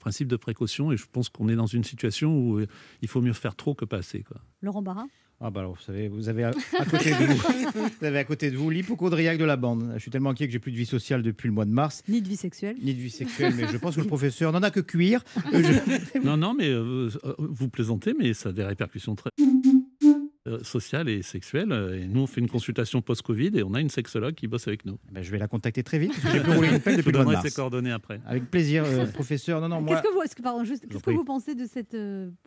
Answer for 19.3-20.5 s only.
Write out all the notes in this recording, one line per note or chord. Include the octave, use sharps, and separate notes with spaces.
D4
C4
C4
D4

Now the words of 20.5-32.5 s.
euh, sociales et sexuelles. Et nous, on fait une consultation post-Covid et on a une sexologue qui bosse avec nous. Ben, je vais la contacter très vite, j'ai pu rouler une pelle Je depuis vous le mois de donnerai ses coordonnées après. Avec plaisir, euh, professeur. Non, non, moi. Qu'est-ce que vous, est-ce que- pardon, juste, qu'est-ce que vous pensez de cette euh,